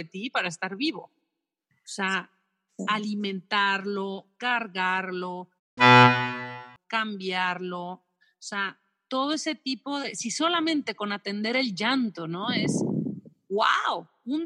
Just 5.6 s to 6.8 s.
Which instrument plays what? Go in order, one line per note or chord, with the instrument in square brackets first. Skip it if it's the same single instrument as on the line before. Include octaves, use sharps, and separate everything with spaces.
[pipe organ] B2 B4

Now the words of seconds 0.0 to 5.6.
ti para estar vivo. O sea, alimentarlo, cargarlo,